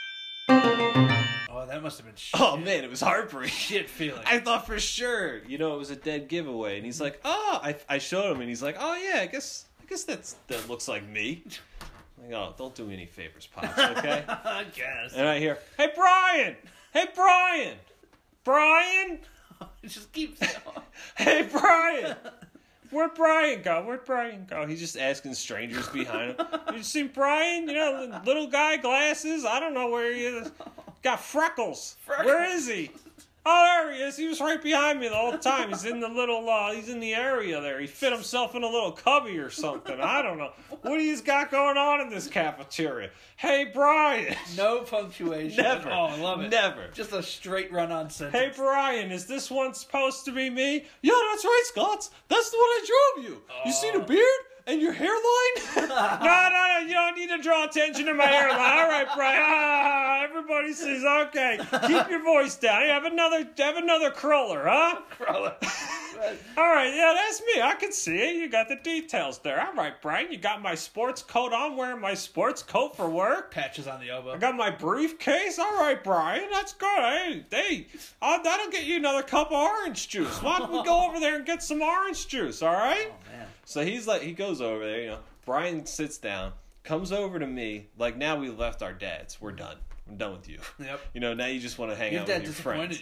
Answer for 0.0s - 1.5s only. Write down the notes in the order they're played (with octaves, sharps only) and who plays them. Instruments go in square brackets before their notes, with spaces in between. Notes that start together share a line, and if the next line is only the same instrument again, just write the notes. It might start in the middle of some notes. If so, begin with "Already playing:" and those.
Already playing: [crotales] G6 D7 G7
[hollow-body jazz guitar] C4 [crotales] D6 G6 A#6 F#7
[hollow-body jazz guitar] A#3
A#3
C3
[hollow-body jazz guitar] A#2 [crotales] A6 D7 F#7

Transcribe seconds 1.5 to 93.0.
Oh, that must have been oh, shit. Oh man, it was heartbreaking. Shit feeling. I thought for sure, you know, it was a dead giveaway, and he's like, "Oh," I, I showed him, and he's like, "Oh yeah, I guess, I guess that's that looks like me." I'm like, oh, don't do me any favors, pops, okay? I guess. and I hear, "Hey Brian, hey Brian, Brian, It just keeps going. hey Brian." Where'd Brian go? Where'd Brian go? He's just asking strangers behind him. You seen Brian? You know, little guy, glasses. I don't know where he is. Got freckles. Where is he? Oh, there he is. He was right behind me the whole time. He's in the little, uh, he's in the area there. He fit himself in a little cubby or something. I don't know. What he's got going on in this cafeteria? Hey, Brian. No punctuation. Never. Oh, I love it. Never. Just a straight run on sentence. Hey. Brian, is this one supposed to be me? Yeah, that's right, Scott. That's the one I drove you. You see the beard and your hairline? No, no, no, you don't need to draw attention to my hairline. All right, Brian. Ah, everybody says, okay, keep your voice down. You have another, have another cruller, huh? Crawler. All right, yeah, that's me. I can see it. You got the details there. All right, Brian, you got my sports coat on, wearing my sports coat for work. Patches on the elbow. I got my briefcase. All right, Brian, that's good. Hey, hey, uh, that'll get you another cup of orange juice. Why don't we go over there and get some orange juice? All right. Oh, man. So he's like, he goes over there, you know. Brian sits down, comes over to me, like, now we left our dads. We're done. I'm done with you. Yep. You know, now you just want to hang Your out with your dad disappointed friends.